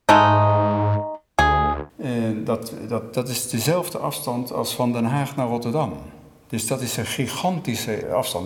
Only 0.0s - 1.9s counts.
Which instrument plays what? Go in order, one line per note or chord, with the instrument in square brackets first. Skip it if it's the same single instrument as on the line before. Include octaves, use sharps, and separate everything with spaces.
[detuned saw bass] G#2 [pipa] G#3 A3 D#4
[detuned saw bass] D2 [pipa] G#4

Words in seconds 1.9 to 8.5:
dat, dat, dat is dezelfde afstand als van Den Haag naar Rotterdam. Dus dat is een gigantische afstand.